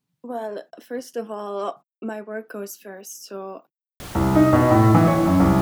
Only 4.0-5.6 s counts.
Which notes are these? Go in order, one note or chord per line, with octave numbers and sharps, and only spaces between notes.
C2
D#4
B2
A2
E3
C#5
F#2
C2